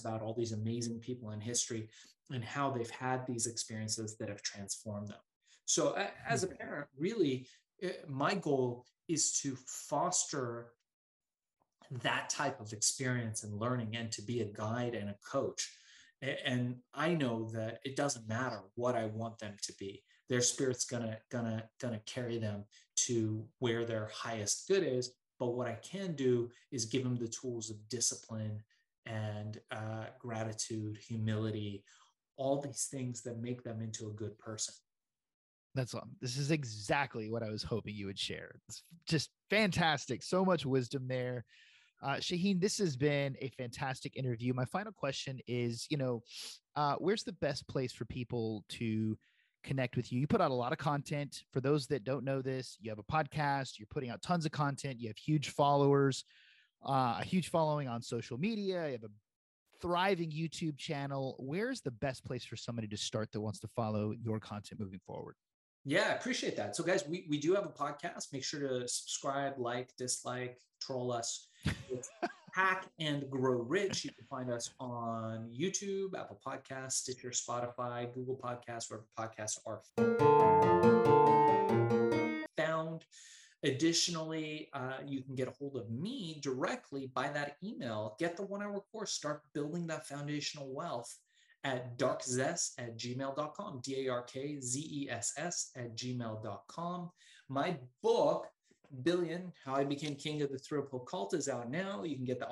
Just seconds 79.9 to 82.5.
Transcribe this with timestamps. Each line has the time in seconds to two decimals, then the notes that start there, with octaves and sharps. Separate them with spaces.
79.98 A#3
80.19 D3
80.40 F#2
80.62 F3
80.83 A#3
81.05 D3
81.26 D#4
81.48 G3
81.69 A#2
81.90 A#3
82.12 D#4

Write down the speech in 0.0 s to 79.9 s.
about all these amazing people in history and how they've had these experiences that have transformed them. So, as a hmm. parent, really, uh, my goal is to foster that type of experience and learning and to be a guide and a coach and i know that it doesn't matter what i want them to be their spirit's gonna gonna gonna carry them to where their highest good is but what i can do is give them the tools of discipline and uh, gratitude humility all these things that make them into a good person that's all. This is exactly what I was hoping you would share. It's just fantastic. So much wisdom there. Uh, Shaahin, this has been a fantastic interview. My final question is, you know, uh, where's the best place for people to connect with you? You put out a lot of content. For those that don't know this, you have a podcast. You're putting out tons of content. You have huge followers, uh, a huge following on social media. You have a thriving YouTube channel. Where's the best place for somebody to start that wants to follow your content moving forward? Yeah, I appreciate that. So, guys, we, we do have a podcast. Make sure to subscribe, like, dislike, troll us. It's Hack and Grow Rich. You can find us on YouTube, Apple Podcasts, Stitcher, Spotify, Google Podcasts, wherever podcasts are